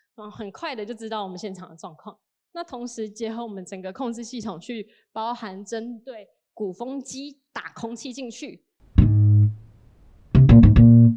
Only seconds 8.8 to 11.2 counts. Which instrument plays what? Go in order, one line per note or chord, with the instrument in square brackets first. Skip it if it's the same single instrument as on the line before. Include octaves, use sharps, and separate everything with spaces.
[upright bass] A#2
G#2
C3
A#2
G#2
A#2